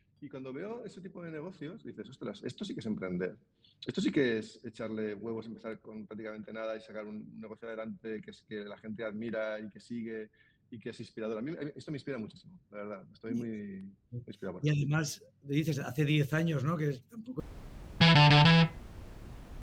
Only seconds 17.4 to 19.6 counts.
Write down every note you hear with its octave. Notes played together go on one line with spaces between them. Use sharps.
E3
D3
D3
E3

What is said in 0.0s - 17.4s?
Y cuando veo ese tipo de negocios, dices, ostras, esto sí que es emprender. Esto sí que es echarle huevos, empezar con prácticamente nada y sacar un negocio adelante que, es, que la gente admira y que sigue y que es inspirador. A mí esto me inspira muchísimo, la verdad. Estoy muy inspirado. y además, dices, hace 10 años, ¿no? Que tampoco